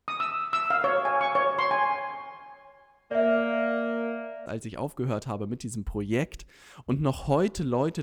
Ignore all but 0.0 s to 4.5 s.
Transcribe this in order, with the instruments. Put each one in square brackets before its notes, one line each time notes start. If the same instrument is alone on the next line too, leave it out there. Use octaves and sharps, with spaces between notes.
[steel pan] D#6
E6
E6
F5
C#5
G#5
C#6
C#5
C6
G#5
[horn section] A#3 [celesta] D5 E5